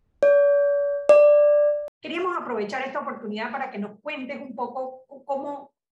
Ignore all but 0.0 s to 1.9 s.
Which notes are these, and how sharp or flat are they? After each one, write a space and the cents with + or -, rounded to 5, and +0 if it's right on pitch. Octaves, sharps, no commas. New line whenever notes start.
D5 -45
D5 +5